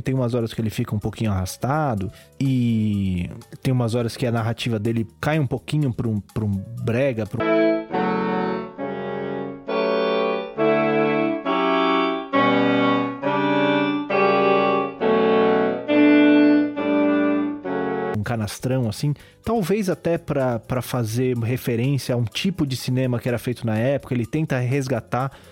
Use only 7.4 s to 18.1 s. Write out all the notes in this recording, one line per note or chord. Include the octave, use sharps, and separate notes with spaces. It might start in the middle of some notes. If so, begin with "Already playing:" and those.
Already playing: E3 A3 E4
E2 C#3 F#3 A3
F#2 C#3 G3 C#4
F#3 A3 C#4 G4 B4
D2 D3 A3 E4
F#3 C#4 E4 G4
B2 G3 C#4
C#3 G3 D4
F#2 C#3 G3 C#4 G4
E2 B2 F#3 A3 C#4
B2 A3 D4
A2 G3 D4
F#2 C#3 F#3 A3 C#4